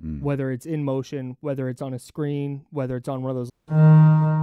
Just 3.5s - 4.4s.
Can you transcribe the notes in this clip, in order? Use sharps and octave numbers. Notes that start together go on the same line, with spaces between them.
D#3